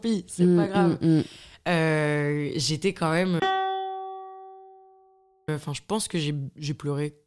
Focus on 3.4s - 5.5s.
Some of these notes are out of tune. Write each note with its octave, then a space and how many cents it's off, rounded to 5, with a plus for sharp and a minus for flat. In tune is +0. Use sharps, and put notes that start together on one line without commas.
G4 -45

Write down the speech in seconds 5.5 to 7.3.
Enfin, je pense que j'ai pleuré.